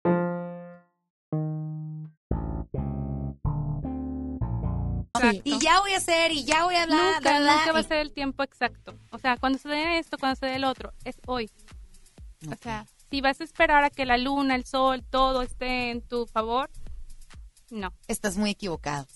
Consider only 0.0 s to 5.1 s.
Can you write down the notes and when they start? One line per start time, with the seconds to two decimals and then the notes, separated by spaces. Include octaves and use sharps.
0.05 F3
1.33 D#3
2.31 A1 D2
2.74 C#2 C3
3.44 D#1 D3
3.83 D2 C4
4.41 A#1 A2
4.63 A#1 F2 D3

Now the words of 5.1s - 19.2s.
Exacto. Y ya voy a hacer y ya voy a hablar. nunca, bla, nunca va a ser el tiempo exacto. O sea, cuando se dé esto, cuando se dé el otro, es hoy. O sea, si vas a esperar a que la luna, el sol, todo esté en tu favor, no. Estás muy equivocado.